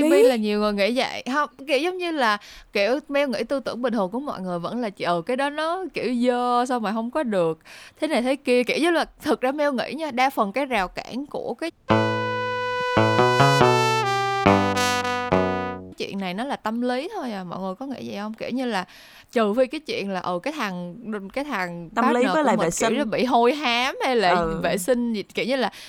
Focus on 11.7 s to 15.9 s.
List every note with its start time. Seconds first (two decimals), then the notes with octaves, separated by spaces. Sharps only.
11.90 A2 B4
12.97 A2
13.19 B2
13.40 C#3
13.61 B2 A4
14.03 G4
14.46 G2 B3
14.75 B3
15.03 B3
15.31 F#2 B3